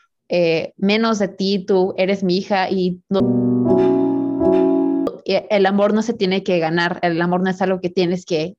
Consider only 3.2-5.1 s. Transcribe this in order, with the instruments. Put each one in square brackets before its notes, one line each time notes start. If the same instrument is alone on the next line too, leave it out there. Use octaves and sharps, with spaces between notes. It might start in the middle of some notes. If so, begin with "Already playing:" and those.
Already playing: [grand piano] B2 G3 A#3
F#3 C#4 E4
F#3 C#4 E4